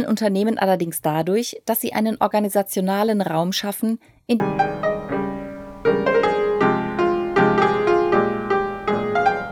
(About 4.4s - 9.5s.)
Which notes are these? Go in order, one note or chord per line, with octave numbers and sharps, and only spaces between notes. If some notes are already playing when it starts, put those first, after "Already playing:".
Already playing: C3 D#3 G3 G#5
G5
D#5
C#3 G3
C#3 G3 A#4
C5
A#4
G#4
C3 F3 G#3 G4
F4
C3 F3 G#3 G4
G4
G#4
F4
A#2 G#3 G4
G4
A#2 G#3 G#4
F5
G5